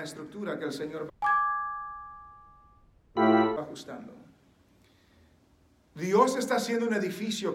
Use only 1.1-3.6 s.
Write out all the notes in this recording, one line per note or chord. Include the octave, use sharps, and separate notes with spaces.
G#5 D6 G#6
A2 F4 G4 A4 B5